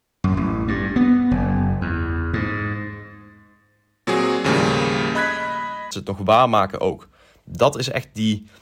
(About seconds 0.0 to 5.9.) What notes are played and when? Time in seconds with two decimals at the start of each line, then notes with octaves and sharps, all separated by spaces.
0.24 F#2
0.37 A1
0.68 G2
0.96 B3
1.31 F#1
1.81 E2
2.33 G#2
4.07 A#2 F#3 C4 F#4 G#4
4.44 D#2 A2 C#3 F3 G3 A#3
5.15 D#5 B5 F#6 G#6 B6